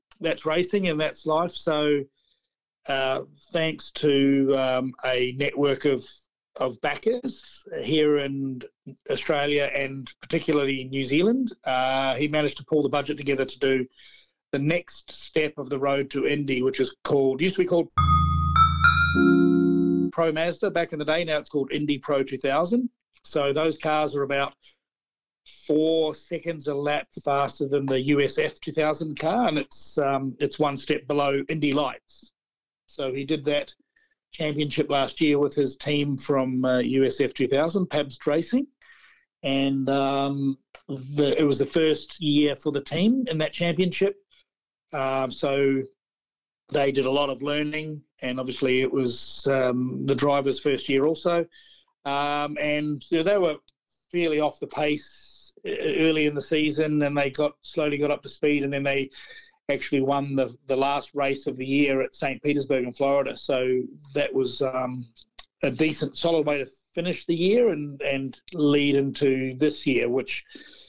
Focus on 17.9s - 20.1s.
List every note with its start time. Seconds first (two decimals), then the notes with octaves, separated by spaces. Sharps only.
17.97 E2 C#3 E3 D#6
18.56 E6
18.84 F6
19.14 F3 G#3 C#4 F4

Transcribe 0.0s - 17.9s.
that's racing and that's life. So uh, thanks to um, a network of of backers here in Australia and particularly New Zealand. Uh, he managed to pull the budget together to do the next step of the road to Indy, which is called used to be called